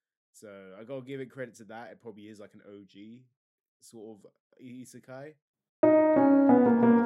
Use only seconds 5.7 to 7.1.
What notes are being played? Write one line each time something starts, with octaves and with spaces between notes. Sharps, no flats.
D#4
C#4
B3
A#3
A#3